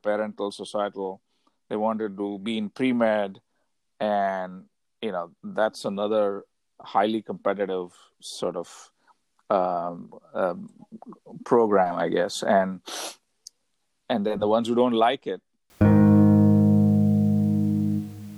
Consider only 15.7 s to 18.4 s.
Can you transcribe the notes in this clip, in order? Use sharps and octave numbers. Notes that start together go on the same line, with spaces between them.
G#2 D#3